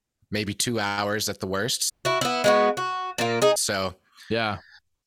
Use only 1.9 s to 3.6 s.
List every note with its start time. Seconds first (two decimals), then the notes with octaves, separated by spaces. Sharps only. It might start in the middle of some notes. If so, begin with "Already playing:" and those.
2.05 E4 F#4
2.21 B3 E4
2.44 G#3 B3 F#4
2.77 F#4
3.18 A#2 A#3
3.42 D#4 G#4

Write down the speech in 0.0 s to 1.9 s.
maybe two hours at the worst.